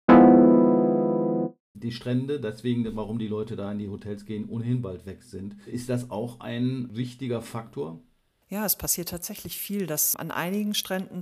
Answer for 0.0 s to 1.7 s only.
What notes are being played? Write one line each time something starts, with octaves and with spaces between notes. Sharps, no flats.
D#3 F3 G#3 B3 E4